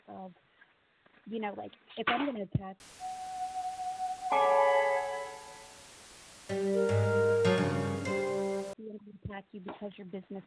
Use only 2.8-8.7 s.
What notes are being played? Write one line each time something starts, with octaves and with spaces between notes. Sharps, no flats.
F#5
G#4 A4 C#5 G#5 A5 B5 D6
G3
A#4
G#2
F3 F#3
G2 C#3
G3 C5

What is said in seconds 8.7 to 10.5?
you, I'm going to attack you because you're business